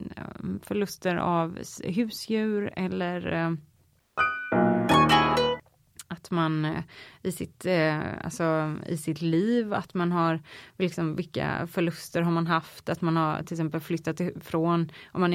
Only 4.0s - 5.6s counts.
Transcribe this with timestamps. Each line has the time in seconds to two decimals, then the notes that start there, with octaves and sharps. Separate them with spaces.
4.18 D#6 F#6 D7
4.52 B1 A#2
4.89 D#1 D#2 G#5 A5 C#6
5.09 E4 F#4 G#4
5.37 B4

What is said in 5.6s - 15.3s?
att man eh, i sitt, eh, alltså, i sitt liv, att man har liksom, vilka förluster har man haft, att man har till exempel flyttat ifrån, om man